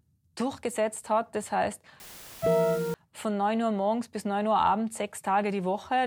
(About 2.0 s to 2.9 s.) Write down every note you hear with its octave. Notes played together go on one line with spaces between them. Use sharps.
E3 F3 A#4 E5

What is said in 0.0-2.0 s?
durchgesetzt hat. Das heißt,